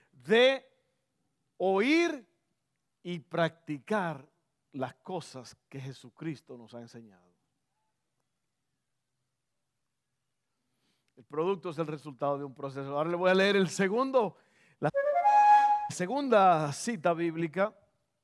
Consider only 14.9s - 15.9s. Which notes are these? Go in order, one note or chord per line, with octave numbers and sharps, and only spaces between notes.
C#5
D5
F5
G#5